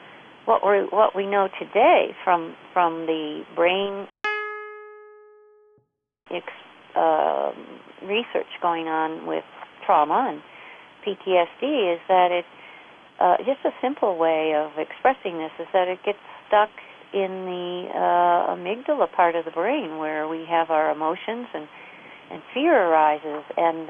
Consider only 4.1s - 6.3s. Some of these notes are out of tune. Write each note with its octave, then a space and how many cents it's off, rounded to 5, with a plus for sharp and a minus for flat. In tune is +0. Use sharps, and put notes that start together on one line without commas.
G#4 +25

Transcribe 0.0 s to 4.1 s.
what we what we know today from from the brain